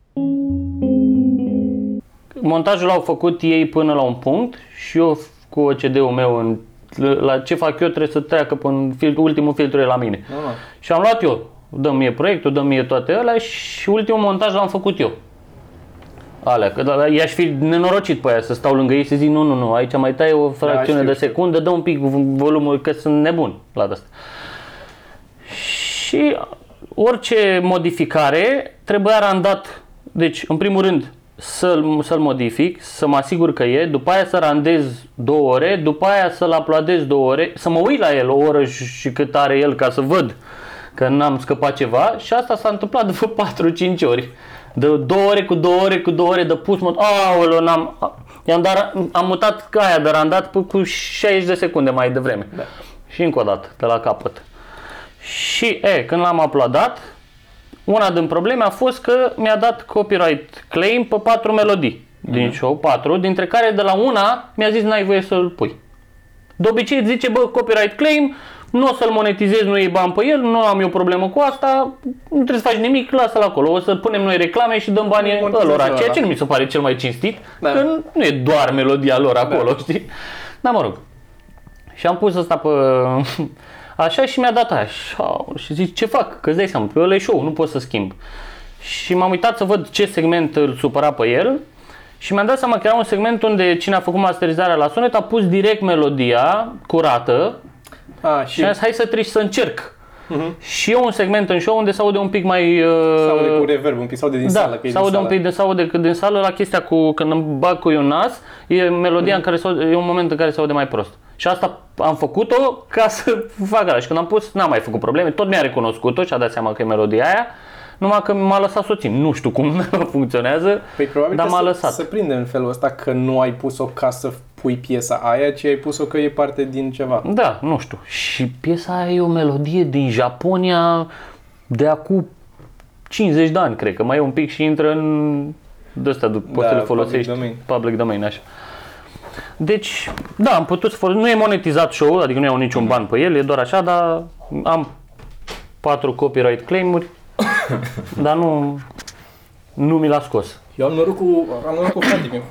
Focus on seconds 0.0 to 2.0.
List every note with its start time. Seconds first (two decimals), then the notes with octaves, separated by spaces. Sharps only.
0.17 E3 C#4
0.49 F2
0.82 G#3 C4
1.15 G#2 B3
1.39 B3
1.47 G#3 C4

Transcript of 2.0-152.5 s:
montajul l-au făcut ei până la un punct și eu cu OCD-ul meu în, la ce fac eu trebuie să treacă până filtru, ultimul filtru e la mine. Nu, nu. Și am luat eu, dăm mie proiectul, dăm mie toate alea și ultimul montaj l-am făcut eu. Alea, că da, i-aș fi nenorocit pe aia să stau lângă ei și să zic nu, nu, nu, aici mai tai o fracțiune știu, de știu. secundă, dă un pic volumul, că sunt nebun la asta. Și orice modificare trebuia randat, deci în primul rând să-l, să-l modific, să mă asigur că e, după aia să randez două ore, după aia să-l uploadez două ore, să mă uit la el o oră și, și cât are el ca să văd că n-am scăpat ceva și asta s-a întâmplat de vreo 4-5 ori. De două ore cu două ore cu două ore de pus, mă, aoleo, n-am, i-am dat, am mutat aia de randat pe- cu 60 de secunde mai devreme. Da. Și încă o dată, de la capăt. Și, e, când l-am uploadat, una din probleme a fost că mi-a dat copyright claim pe patru melodii din show, patru, dintre care de la una mi-a zis n-ai voie să-l pui. De obicei îți zice, bă, copyright claim, nu o să-l monetizezi, nu iei bani pe el, nu am eu problemă cu asta, nu trebuie să faci nimic, lasă-l acolo. O să punem noi reclame și dăm banii Monetizezi ălora, ăla. ceea ce nu mi se pare cel mai cinstit, Da. că nu e doar melodia lor acolo, știi? Dar mă rog. Și am pus asta pe... Așa și mi-a dat aia. Și, au, și zic, ce fac? Că îți dai seama, pe ăla e show, nu pot să schimb. Și m-am uitat să văd ce segment îl supăra pe el și mi-am dat seama că era un segment unde cine a făcut masterizarea la sunet a pus direct melodia curată A, și și am zis, hai să treci să încerc. Și eu un segment în show unde se aude un pic mai... Uh, se aude cu reverb un pic, se aude din da, sală, că e se aude din un sală. pic de, se aude că din sală la chestia cu când îmi bag cu un nas, e melodia în care se aude, e un moment în care se aude mai prost. Și asta am făcut-o ca să fac asta. Și când am pus, n-am mai făcut probleme, tot mi-a recunoscut-o și a dat seama că e melodia aia, numai că m-a lăsat soții. Nu știu cum funcționează, Păi probabil dar că m-a se, lăsat. se prinde în felul ăsta că nu ai pus-o ca să pui piesa aia, ci ai pus-o că e parte din ceva. Da, nu știu. Și piesa aia e o melodie din Japonia de acum 50 de ani, cred că. Mai e un pic și intră în de ăsta, poți să le public folosești domain. public domain, așa. Deci, da, am putut să folosesc. Nu e monetizat show adică nu iau niciun ban pe el, e doar așa, dar am patru copyright claim-uri, dar nu, nu mi l-a scos. Eu am noroc cu, am noroc cu fratele meu.